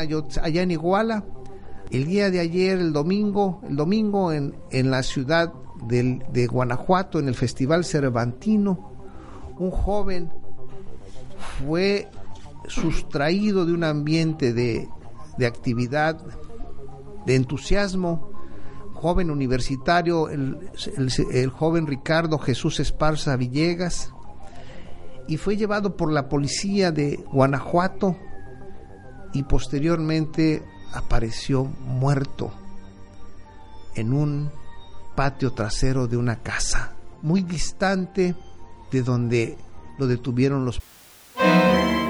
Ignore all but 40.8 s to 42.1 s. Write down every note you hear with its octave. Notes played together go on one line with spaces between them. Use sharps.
F3 F#3 B3 D#4 C5 E5
D#2 E4 C6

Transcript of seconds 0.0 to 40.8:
allá en Iguala, el día de ayer, el domingo, el domingo en, en la ciudad de Guanajuato, en el Festival Cervantino, un joven fue sustraído de un ambiente de, de actividad, de entusiasmo, joven universitario, el, el, joven Ricardo Jesús Esparza Villegas, y fue llevado por la policía de Guanajuato y posteriormente apareció muerto en un patio trasero de una casa, muy distante de donde lo detuvieron los